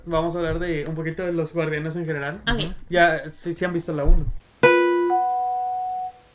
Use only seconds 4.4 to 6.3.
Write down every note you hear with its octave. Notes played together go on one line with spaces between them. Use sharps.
F4 B4
F#5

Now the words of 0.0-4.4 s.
Vamos a hablar de un poquito de los guardianes en general. Ok. Ya, sí, sí han visto la 1.